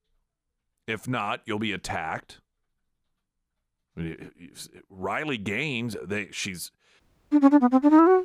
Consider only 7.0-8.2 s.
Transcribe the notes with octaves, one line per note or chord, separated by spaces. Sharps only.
D4
C#4
D4
B3
C4
D4
D#4
E4
F#4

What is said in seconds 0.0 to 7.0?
If not, you'll be attacked. Riley Gaines, they, she's,